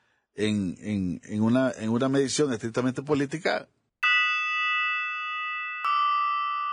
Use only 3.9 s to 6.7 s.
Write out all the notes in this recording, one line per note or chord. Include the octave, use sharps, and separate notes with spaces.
D#6 F#6 B6 E7
D6 E6